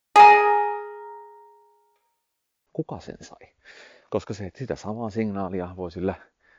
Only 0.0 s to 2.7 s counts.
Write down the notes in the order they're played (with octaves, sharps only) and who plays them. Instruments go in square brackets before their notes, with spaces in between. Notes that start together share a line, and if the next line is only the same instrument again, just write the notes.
[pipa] G#4 A#4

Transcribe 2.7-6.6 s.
kuka sen sai. Koska se, sitä samaa signaalia voi sillä